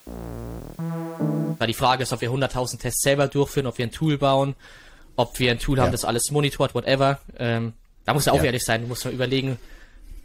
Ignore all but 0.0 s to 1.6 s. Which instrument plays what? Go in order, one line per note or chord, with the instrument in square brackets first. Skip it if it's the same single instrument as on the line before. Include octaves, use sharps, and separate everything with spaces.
[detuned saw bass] A#1
D#1
E3
[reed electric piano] D#3 A3 D4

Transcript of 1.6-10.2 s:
Weil die Frage ist, ob wir 100.000 Tests selber durchführen, ob wir ein Tool bauen, ob wir ein Tool haben, Ja. das alles monitort, whatever. Ähm, da muss ja auch Ja. ehrlich sein, du musst mal überlegen,